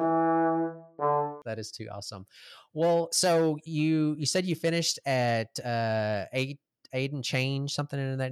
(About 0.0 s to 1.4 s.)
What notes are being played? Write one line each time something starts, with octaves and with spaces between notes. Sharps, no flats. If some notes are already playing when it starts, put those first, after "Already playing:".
Already playing: E3
D3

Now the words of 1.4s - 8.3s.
That is too awesome. Well, so you you said you finished at uh, eight eight and change something in that mm-hmm.